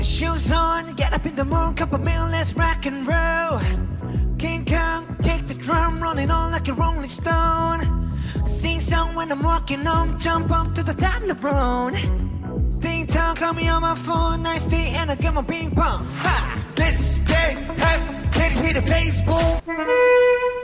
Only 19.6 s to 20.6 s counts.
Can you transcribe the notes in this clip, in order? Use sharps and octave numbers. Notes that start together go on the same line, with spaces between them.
E4
D#4
B4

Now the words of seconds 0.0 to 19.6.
Shoes on, get up in the morning, cup of milk, let's rock and roll. King Kong, kick the drum, running on like a rolling stone. Sing song when I'm walking home, jump up to the top of the brown call me on my phone, nice day, and I get my ping pong. Ha! This day, have can you hear the bass boom?